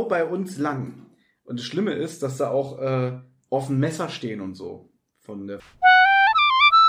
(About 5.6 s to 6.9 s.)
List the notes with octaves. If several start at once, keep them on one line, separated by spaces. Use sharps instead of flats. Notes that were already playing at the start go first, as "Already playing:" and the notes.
F#5
G5
A5
E6
D6
C6
D6
E6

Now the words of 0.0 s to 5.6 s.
bei uns lang. Und das Schlimme ist, dass da auch äh, offen Messer stehen und so von der